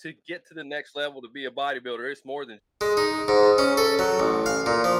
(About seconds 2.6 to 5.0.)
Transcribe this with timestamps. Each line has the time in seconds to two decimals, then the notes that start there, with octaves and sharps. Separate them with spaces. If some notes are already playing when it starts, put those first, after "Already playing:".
2.81 G#3
2.97 D#4
3.28 G#2
3.58 C#4
3.77 A4
3.99 F#3
4.20 A1
4.46 F5
4.66 A#2
4.84 F3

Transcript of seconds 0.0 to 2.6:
to get to the next level to be a bodybuilder, it's more than